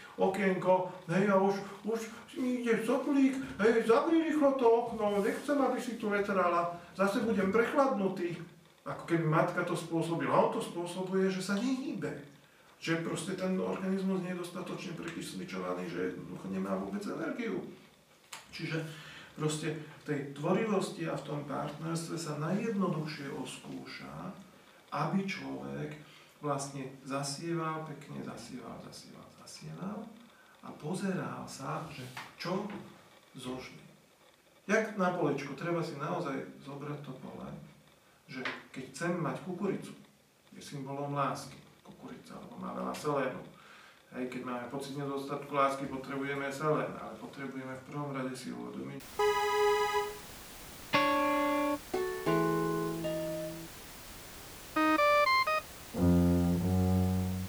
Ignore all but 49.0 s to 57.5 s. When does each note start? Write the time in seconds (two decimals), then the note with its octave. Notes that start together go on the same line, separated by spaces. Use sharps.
49.19 G#4 B5
50.94 D4 C#5
51.93 F#4 A4
52.26 E3 A3 G#4 A#5 C6 F#6
53.04 D#5 A#5
54.76 D#4
54.98 D5
55.26 C6
55.47 D#5
55.94 F2
56.60 F#2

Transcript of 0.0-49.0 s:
okienko, hej a už, už mi ide soplík, hej, zavri rýchlo to okno, nechcem, aby si tu vetrala, zase budem prechladnutý. Ako keby matka to spôsobila. On to spôsobuje, že sa nehýbe. Že proste ten organizmus nie je dostatočne prekysličovaný, že jednoducho nemá vôbec energiu. Čiže Proste v tej tvorivosti a v tom partnerstve sa najjednoduchšie oskúša, aby človek vlastne zasieval, pekne zasieval, zasieval, zasieval a pozeral sa, že čo zožne. Jak na polečku, treba si naozaj zobrať to pole, že keď chcem mať kukuricu, je symbolom lásky, kukurica, lebo má veľa selénu. Hej, keď máme pocit nedostatku lásky, potrebujeme selén, ale potrebujeme v prvom rade si uvedomiť,